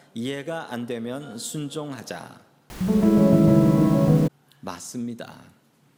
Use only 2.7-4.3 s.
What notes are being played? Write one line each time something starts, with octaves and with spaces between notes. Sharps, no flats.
F#3
G#3 A3
G#3 E4
E3 C#4
D#3 E4
C#3 E4
D#3
D#3
C#4
D#3 B3